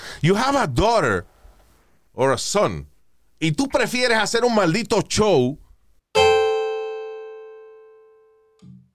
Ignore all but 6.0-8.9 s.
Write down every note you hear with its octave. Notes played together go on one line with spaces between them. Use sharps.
A4 C5 G5